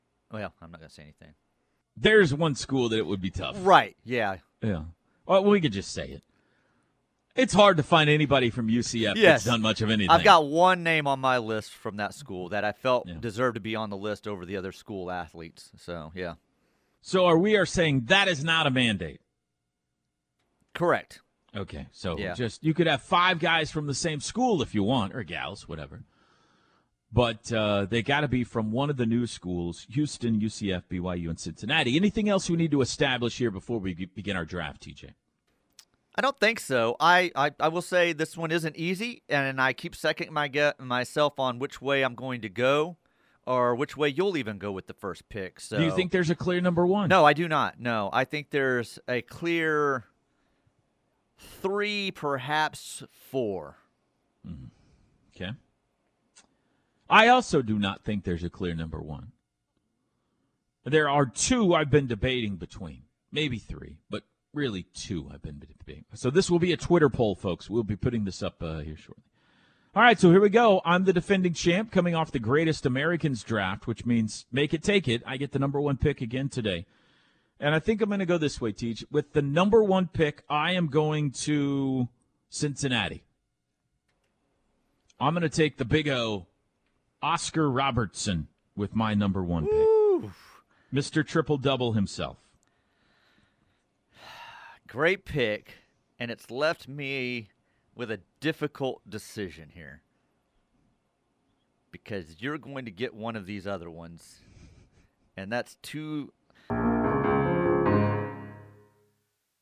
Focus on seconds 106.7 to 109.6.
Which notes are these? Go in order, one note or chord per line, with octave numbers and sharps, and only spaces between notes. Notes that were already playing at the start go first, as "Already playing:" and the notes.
Already playing: A#1
A#3
C#2
C#2
F3
C#2
G#2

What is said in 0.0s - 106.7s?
Well, I'm not going to say anything. There's one school that it would be tough. Right. Yeah. Yeah. Well, we could just say it. It's hard to find anybody from UCF Yes. that's done much of anything. I've got one name on my list from that school that I felt Yeah. deserved to be on the list over the other school athletes. So, yeah. So are we are saying that is not a mandate? Correct. Okay, so Yeah. just you could have five guys from the same school if you want, or gals, whatever. But uh, they got to be from one of the new schools: Houston, UCF, BYU, and Cincinnati. Anything else we need to establish here before we begin our draft, TJ? I don't think so. I, I, I will say this one isn't easy, and I keep seconding my get myself on which way I'm going to go, or which way you'll even go with the first pick. So, Do you think there's a clear number one? No, I do not. No, I think there's a clear three, perhaps four. Okay. I also do not think there's a clear number one. There are two I've been debating between, maybe three, but really two I've been debating. So this will be a Twitter poll, folks. We'll be putting this up uh, here shortly. All right, so here we go. I'm the defending champ coming off the greatest Americans draft, which means make it, take it. I get the number one pick again today. And I think I'm going to go this way, Teach. With the number one pick, I am going to Cincinnati. I'm going to take the big O, Oscar Robertson, with my number one pick. Ooh, Mr. Triple Double himself. great pick, and it's left me with a difficult decision here. Because you're going to get one of these other ones. And that's two.